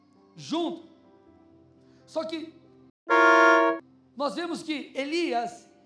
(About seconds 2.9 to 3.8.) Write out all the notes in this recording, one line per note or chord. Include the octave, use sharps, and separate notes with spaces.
E4 F4 A#4 C#5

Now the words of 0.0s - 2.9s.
junto. Só que